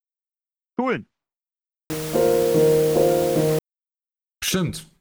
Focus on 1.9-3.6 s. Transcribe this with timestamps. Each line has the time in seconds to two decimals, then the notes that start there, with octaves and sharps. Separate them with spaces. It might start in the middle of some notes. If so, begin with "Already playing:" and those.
Already playing: D#3
2.13 A#3 F4 C5
2.54 D#3
2.94 A#3 F4 C5
3.36 D#3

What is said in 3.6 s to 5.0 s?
Stimmt.